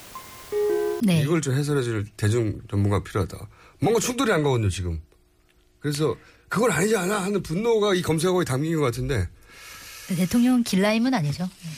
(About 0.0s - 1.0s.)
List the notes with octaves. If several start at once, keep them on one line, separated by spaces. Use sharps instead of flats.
C6
G#4
F4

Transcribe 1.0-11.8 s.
네. 이걸 좀 해설해줄 대중 전문가 필요하다. 뭔가 충돌이 안 가거든요 지금. 그래서 그건 아니지 않아 하는 분노가 이 검색어에 담긴 것 같은데 대통령은 길라임은 아니죠.